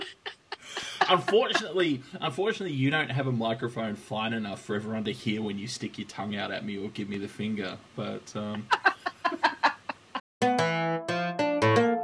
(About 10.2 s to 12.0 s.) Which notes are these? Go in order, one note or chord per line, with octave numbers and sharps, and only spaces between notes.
B3
E3
F3
D4
A2
A#3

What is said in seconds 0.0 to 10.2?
unfortunately, unfortunately, you don't have a microphone fine enough for everyone to hear when you stick your tongue out at me or give me the finger. But um,